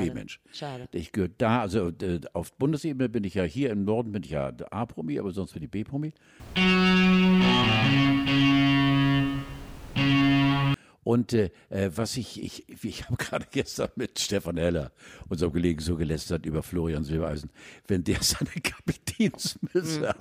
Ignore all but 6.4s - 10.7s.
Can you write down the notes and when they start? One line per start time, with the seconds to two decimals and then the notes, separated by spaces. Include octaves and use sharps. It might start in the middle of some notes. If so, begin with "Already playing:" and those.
6.57 F#3
7.41 B2
7.63 A2
7.84 C#3
8.27 C#3
9.97 C#3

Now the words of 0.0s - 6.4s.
B-Mensch. Schade. Ich gehöre da, also äh, auf Bundesebene bin ich ja hier im Norden bin ich ja der A-Promi, aber sonst bin ich B-Promi.